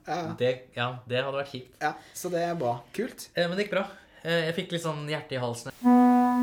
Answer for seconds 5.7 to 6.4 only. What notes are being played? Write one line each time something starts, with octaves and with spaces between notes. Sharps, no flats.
B3